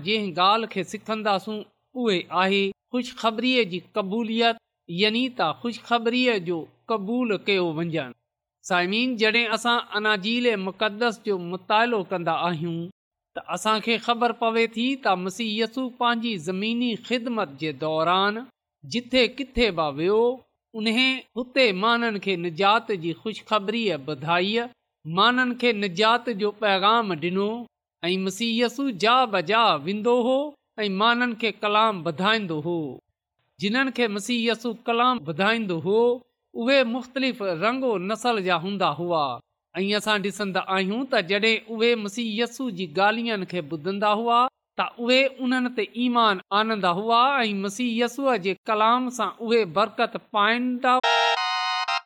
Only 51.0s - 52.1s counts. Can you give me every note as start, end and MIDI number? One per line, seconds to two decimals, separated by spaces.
51.04 51.35 70
51.04 51.35 76
51.04 51.35 77
51.04 51.35 79
51.04 51.35 80
51.04 51.35 82
51.37 51.84 78
51.37 51.84 82
51.37 51.84 84
51.37 51.84 87
51.88 51.97 77
51.88 51.97 79
51.88 51.97 82
51.88 51.97 84
51.88 51.97 87
51.88 51.97 88